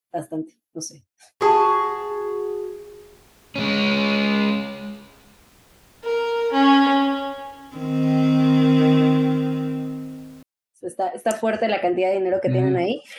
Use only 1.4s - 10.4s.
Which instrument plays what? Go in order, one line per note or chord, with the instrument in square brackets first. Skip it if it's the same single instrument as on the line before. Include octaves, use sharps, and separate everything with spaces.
[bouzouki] F#4 G#4 A5
[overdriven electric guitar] G#3 C#4
[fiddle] A#4
C#4
[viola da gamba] D#3 C4